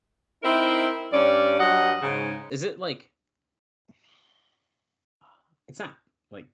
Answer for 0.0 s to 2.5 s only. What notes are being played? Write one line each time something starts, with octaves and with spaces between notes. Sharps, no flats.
C4 D#4 E4 A#4 C5 E5
G2 C#4 D5
G2 F#3 D#5 F#5
G#2 C#3